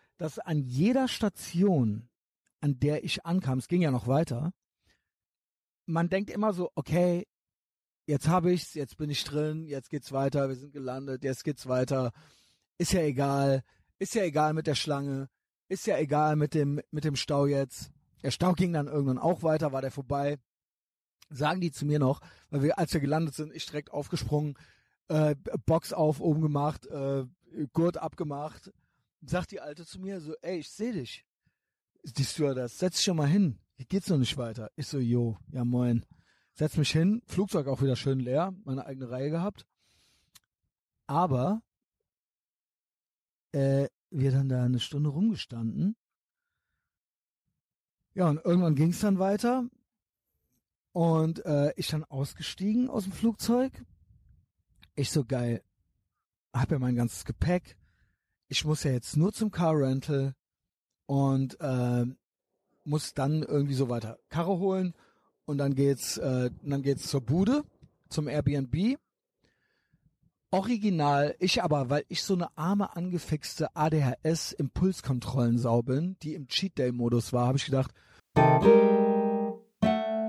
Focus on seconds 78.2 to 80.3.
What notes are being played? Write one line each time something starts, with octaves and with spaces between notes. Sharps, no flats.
C3 D#3 D#4 A4
G3 G#3 G4 A#4
A3 E5 F#5